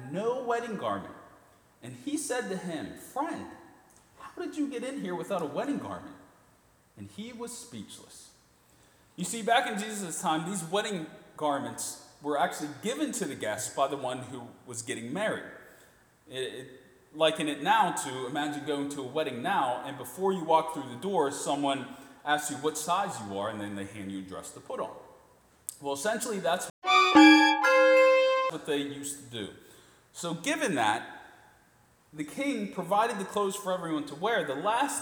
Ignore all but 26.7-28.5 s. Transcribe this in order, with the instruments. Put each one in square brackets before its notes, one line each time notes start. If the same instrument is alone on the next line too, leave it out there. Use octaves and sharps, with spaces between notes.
[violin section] F#4 D6 D#6
[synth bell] D#4 G#5 [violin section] A5 G#6 D7
[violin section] C5 [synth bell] F6 G#6
[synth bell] E7